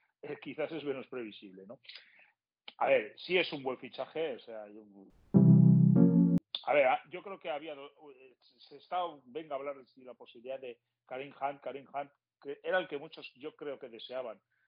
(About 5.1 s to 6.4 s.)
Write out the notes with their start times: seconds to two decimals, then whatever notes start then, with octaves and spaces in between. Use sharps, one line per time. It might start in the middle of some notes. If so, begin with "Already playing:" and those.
5.34 C3 E3 G3
5.96 F3 A#3 C#4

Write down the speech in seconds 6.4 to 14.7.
a ver, ah, yo creo que había. Eh, se está, venga a hablar de la posibilidad de Karim Hunt, Karim Hunt, que era el que muchos yo creo que deseaban.